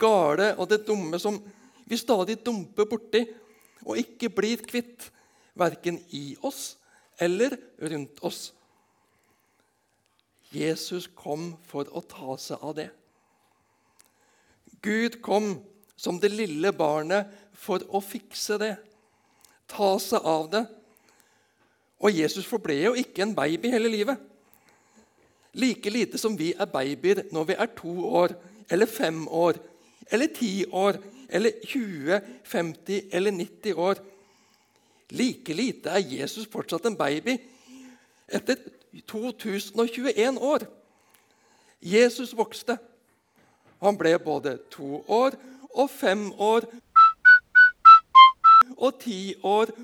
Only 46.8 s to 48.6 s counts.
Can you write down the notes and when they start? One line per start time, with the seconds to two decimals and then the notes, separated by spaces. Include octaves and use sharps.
46.96 E6
47.25 F#6
47.55 F#6
47.85 E6
48.15 C6
48.44 E6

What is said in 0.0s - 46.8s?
gale og det dumme som vi stadig dumper borti og ikke blir kvitt, verken i oss eller rundt oss. Jesus kom for å ta seg av det. Gud kom som det lille barnet for å fikse det, ta seg av det. Og Jesus forble jo ikke en baby hele livet. Like lite som vi er babyer når vi er to år eller fem år eller ti år eller 20, 50 eller 90 år. Like lite er Jesus fortsatt en baby etter 2021 år. Jesus vokste. Han ble både to år og fem år